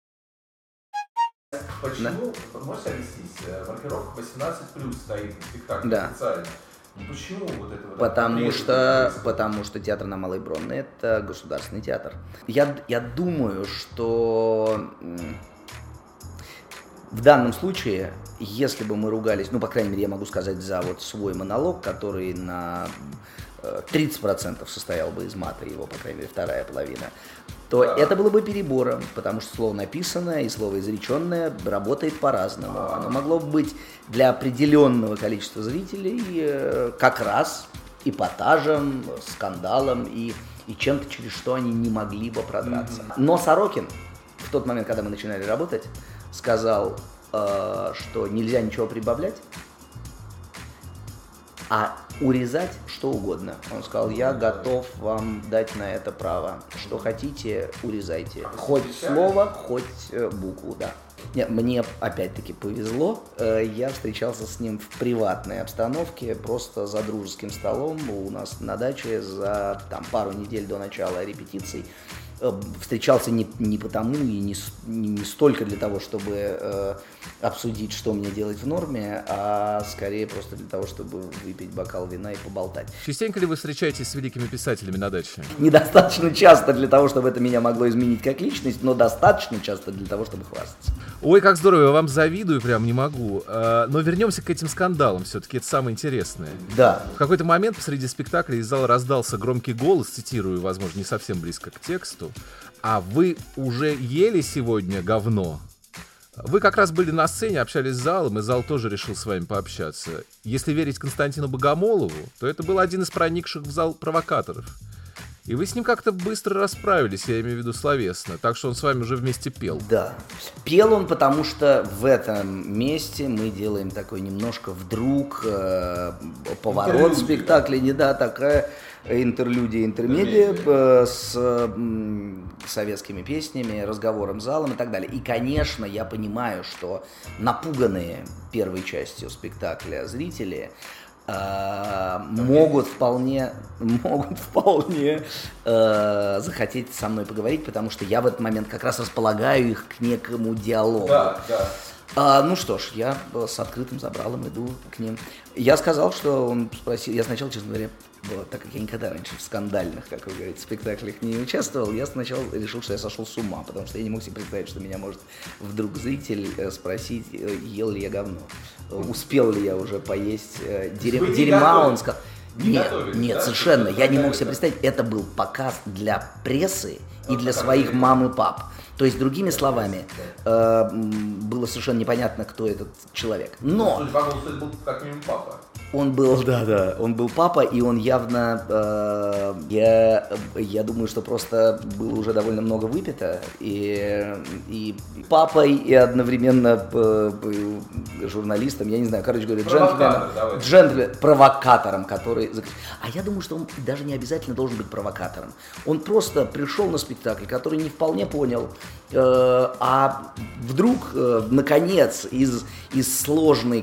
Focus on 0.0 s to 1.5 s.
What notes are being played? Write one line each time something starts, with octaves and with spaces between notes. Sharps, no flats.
G#5
A#5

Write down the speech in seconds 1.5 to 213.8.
Пос- Почему, можете объяснить, э, маркировка 18 плюс стоит на спектакле Да. официально. Ну почему вот это вот Потому что, отрезано? потому что театр на Малой Бронной это государственный театр. Я, я думаю, что в данном случае, если бы мы ругались, ну, по крайней мере, я могу сказать за вот свой монолог, который на 30% состоял бы из мата, его, по крайней мере, вторая половина, то Да. это было бы перебором, потому что слово написанное и слово изреченное работает по-разному. Оно могло бы быть для определенного количества зрителей э, как раз эпатажем, скандалом и, и чем-то, через что они не могли бы продраться. Но Сорокин в тот момент, когда мы начинали работать, сказал, э, что нельзя ничего прибавлять, а урезать что угодно. Он сказал, я готов вам дать на это право. Что хотите, урезайте. Хоть слово, хоть э, букву, да. Не, мне опять-таки повезло. Э, Я встречался с ним в приватной обстановке, просто за дружеским столом у нас на даче за там, пару недель до начала репетиций. Э, Встречался не, не потому и не, не- не столько для того, чтобы э, обсудить, что мне делать в норме, а скорее просто для того, чтобы выпить бокал вина и поболтать. Частенько ли вы встречаетесь с великими писателями на даче? Недостаточно часто для того, чтобы это меня могло изменить как личность, но достаточно часто для того, чтобы хвастаться. Ой, как здорово, я вам завидую, прям не могу. А, Но вернемся к этим скандалам, все-таки это самое интересное. Да, В какой-то момент посреди спектакля из зала раздался громкий голос, цитирую, возможно, не совсем близко к тексту. А вы уже ели сегодня говно? Вы как раз были на сцене, общались с залом, и зал тоже решил с вами пообщаться. Если верить Константину Богомолову, то это был один из проникших в зал провокаторов. И вы с ним как-то быстро расправились, я имею в виду словесно, так что он с вами уже вместе пел. да. Пел он, потому что в этом месте мы делаем такой немножко вдруг э, поворот спектакля, не да, такая интерлюдия, интермедия э, с советскими песнями, разговором с залом и так далее. И, конечно, я понимаю, что напуганные первой частью спектакля зрители э, могут вполне, могут вполне э, захотеть со мной поговорить, потому что я в этот момент как раз располагаю их к некому диалогу. Да, да. А, ну что ж, я э, с открытым забралом иду к ним. Я сказал, что он спросил, я сначала, честно говоря, было, так как я никогда раньше в скандальных, как вы говорите, спектаклях не участвовал, я сначала решил, что я сошел с ума, потому что я не мог себе представить, что меня может вдруг зритель э, спросить, э, ел ли я говно, успел ли я уже поесть не дерьма, он сказал. Не Нет, готовились, нет, да? совершенно. Я не мог себе представить. Это был показ для прессы и Вот для своих мам и пап. То есть, другими словами, э, было совершенно непонятно, кто этот человек. Но Судя по как минимум папа. Он был, да, да, он был папа, и он явно, э, я, я думаю, что просто было уже довольно много выпито, и, и папой, и одновременно э, был журналистом, я не знаю, короче говоря, джентльменом, джентльмен, провокатором, который... А я думаю, что он даже не обязательно должен быть провокатором. Он просто пришел на спектакль, который не вполне понял, э, а вдруг, э, наконец, из, из сложной